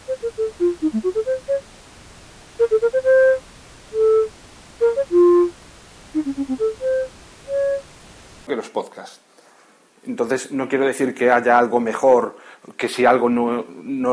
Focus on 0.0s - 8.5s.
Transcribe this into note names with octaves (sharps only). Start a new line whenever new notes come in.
C5
A#4
A4
F4
D#4
A3
F#4
A4
C5
C#5
A#4
A4
A#4
C5
C5
A4
A#4
C#5
F4
D#4
C#4
C#4
C4
A4
C5
C#5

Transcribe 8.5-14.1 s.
que los podcasts. Entonces, no quiero decir que haya algo mejor, que si algo no, no